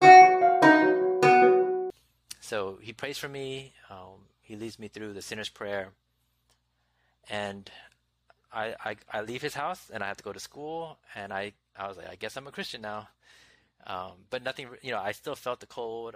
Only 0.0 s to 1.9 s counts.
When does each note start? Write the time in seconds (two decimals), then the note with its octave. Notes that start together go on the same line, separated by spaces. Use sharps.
0.01 F#4 B4
0.22 F#4
0.41 F5
0.62 D#4 B4
0.83 F#4
1.02 F#4
1.23 B3 F#4
1.42 F#4
1.62 F#4